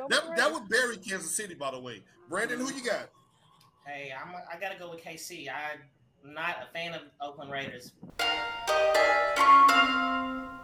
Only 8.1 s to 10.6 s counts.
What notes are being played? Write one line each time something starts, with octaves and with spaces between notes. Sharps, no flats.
F5 F#5 A#5
G4 D#5
D5 E5 F5 G#5
C#4 F4 A5 C#6
C4 F5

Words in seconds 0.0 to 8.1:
That, that would bury Kansas City, by the way. Brandon, who you got? Hey, I'm I gotta go with KC. I'm not a fan of Oakland Raiders.